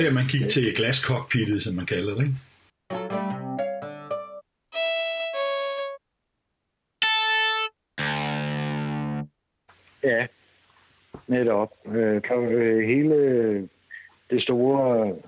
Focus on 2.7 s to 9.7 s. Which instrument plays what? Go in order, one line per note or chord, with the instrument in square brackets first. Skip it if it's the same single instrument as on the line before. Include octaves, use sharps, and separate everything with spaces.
[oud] F#3 F4 A4
G3 A3 D4
C3
C#5 F5
D3
D5
[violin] E5
C#5
[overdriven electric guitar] A4
D2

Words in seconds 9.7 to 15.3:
Ja, netop. Øh, øh, hele det store